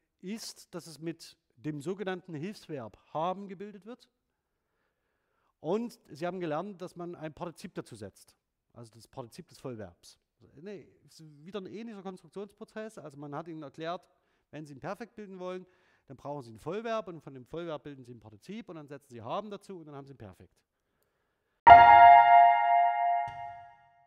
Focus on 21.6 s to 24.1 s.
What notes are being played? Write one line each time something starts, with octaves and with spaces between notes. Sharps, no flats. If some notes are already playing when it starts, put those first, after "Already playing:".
F5 G#5 A#5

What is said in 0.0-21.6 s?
ist, dass es mit dem sogenannten Hilfsverb haben gebildet wird. Und Sie haben gelernt, dass man ein Partizip dazu setzt, also das Partizip des Vollverbs. Also, nee, ist wieder ein ähnlicher Konstruktionsprozess. Also man hat Ihnen erklärt, wenn Sie ein Perfekt bilden wollen, dann brauchen Sie ein Vollverb und von dem Vollverb bilden Sie ein Partizip und dann setzen Sie haben dazu und dann haben Sie ein Perfekt.